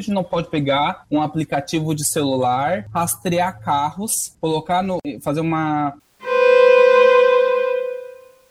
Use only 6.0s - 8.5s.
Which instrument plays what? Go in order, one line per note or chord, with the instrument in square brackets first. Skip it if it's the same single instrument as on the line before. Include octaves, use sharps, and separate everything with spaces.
[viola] B4 C5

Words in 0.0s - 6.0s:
a gente não pode pegar um aplicativo de celular, rastrear carros, colocar no, fazer uma,